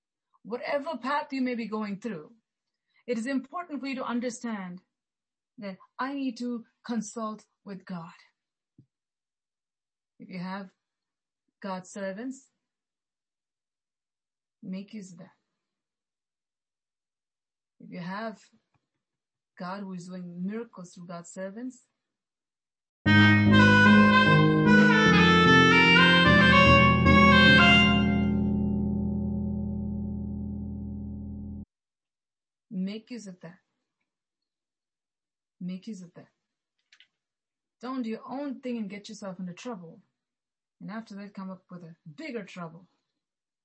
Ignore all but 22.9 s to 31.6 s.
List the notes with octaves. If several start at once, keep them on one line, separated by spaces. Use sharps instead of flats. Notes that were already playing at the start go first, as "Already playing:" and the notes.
G#2 D#4
G#1
C5
B4
G#3 C5
C5
D#3
G#3 B4
A4
F2
G#4
A4
C3 A4
A#4
F3
C5
E1 D5
C5
C#5
E1
E1 C#5
C5
C#3
F5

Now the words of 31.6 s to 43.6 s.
make use of that. Make use of that. Don't do your own thing and get yourself into trouble. And after that come up with a bigger trouble.